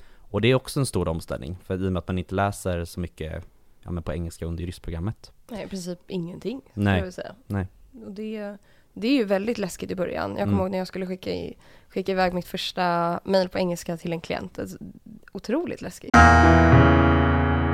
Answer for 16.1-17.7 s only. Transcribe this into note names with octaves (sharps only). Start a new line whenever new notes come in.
E2 A#2
E3
C#3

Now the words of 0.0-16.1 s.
och det är också en stor omställning, för i och med att man inte läser så mycket ja, men på engelska under juristprogrammet. Nej, i princip ingenting. Nej. Jag säga. Nej. Och det, det är ju väldigt läskigt i början. Jag kommer Mm. ihåg när jag skulle skicka, i, skicka iväg mitt första mejl på engelska till en klient. Alltså, Otroligt läskigt.